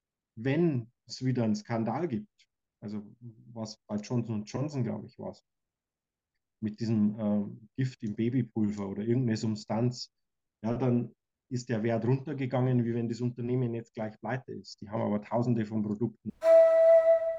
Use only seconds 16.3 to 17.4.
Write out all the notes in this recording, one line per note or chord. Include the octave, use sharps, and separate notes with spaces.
E5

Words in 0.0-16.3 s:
wenn es wieder einen Skandal gibt, also was bei Johnson Johnson, glaube ich, war es, mit diesem äh, Gift im Babypulver oder irgendeine Substanz, ja, dann ist der Wert runtergegangen, wie wenn das Unternehmen jetzt gleich pleite ist. Die haben aber tausende von Produkten